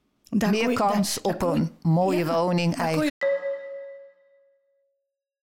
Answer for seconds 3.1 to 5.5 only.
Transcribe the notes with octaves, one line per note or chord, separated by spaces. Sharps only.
C#5 B6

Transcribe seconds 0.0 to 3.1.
Daar Meer je, kans daar, op daar een je, mooie ja, woning daar eigenlijk.